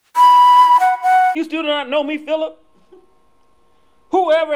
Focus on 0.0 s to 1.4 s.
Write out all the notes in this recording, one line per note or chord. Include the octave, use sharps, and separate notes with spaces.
B5
F#5
F#5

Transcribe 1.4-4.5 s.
you still do not know me, Philip? Whoever